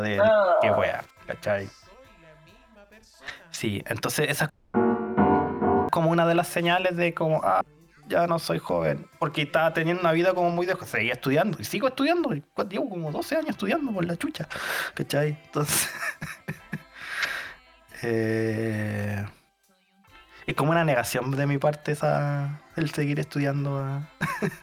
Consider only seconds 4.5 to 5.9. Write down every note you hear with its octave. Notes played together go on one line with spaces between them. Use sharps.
A#1 A2 F#3 A#3
G1 F2 D3 G3 A#3
G1 F2 D3 G3 A#3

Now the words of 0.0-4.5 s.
del... Oh. que wea, ¿cachai? Sí, entonces esa es